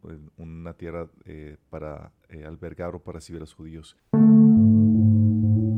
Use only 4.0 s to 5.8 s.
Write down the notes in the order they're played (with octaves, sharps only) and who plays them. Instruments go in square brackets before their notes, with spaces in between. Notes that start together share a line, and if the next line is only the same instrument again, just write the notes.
[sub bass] D3 [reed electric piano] A3
[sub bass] G#2
A2
G#2
G#2
A2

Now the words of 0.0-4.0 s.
una tierra eh, para eh, albergar o para recibir a los judíos.